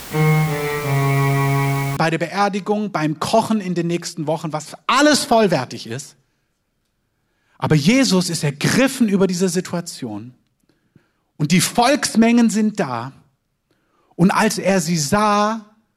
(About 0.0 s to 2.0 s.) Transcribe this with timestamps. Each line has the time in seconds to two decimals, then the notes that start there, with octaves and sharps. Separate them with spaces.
0.11 D#3
0.48 D3
0.85 C#3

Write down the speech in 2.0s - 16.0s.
bei der Beerdigung, beim Kochen in den nächsten Wochen, was alles vollwertig ist. Aber Jesus ist ergriffen über diese Situation und die Volksmengen sind da. Und als er sie sah,